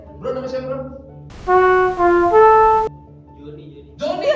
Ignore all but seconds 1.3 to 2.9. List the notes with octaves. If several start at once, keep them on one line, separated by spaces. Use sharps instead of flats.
F#4
F4
A4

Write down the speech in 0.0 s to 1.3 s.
Bro nama siapa bro?